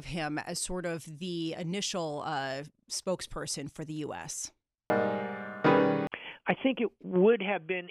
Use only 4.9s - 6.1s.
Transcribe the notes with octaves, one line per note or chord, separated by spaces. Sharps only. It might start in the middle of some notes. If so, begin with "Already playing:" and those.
Already playing: G#2 G3 A#3 D#4
D#3 G3 C#4 G#4 B4